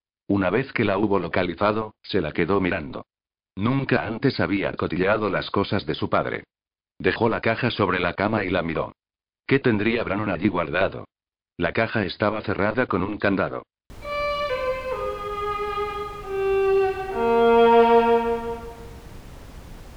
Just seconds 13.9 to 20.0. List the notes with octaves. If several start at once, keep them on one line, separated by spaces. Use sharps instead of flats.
D5
C5
G#4
G4
A#3